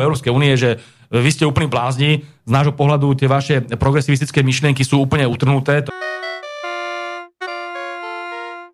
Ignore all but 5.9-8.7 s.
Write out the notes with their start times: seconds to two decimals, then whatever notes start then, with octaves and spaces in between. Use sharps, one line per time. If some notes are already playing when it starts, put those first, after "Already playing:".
Already playing: F#4
6.01 D#5
6.23 E5
6.43 D5
6.64 F4
7.41 F#4
7.47 F4 D5
7.75 C#5
8.03 A4
8.31 A#4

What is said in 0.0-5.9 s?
Európskej únie, že vy ste úplný blázni, z nášho pohľadu tie vaše progresivistické myšlienky sú úplne utrhnuté, to